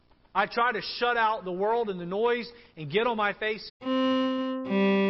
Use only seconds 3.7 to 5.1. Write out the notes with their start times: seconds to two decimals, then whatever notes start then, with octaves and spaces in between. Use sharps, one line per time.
3.83 C4
4.68 G3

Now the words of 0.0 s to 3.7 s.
I try to shut out the world and the noise and get on my face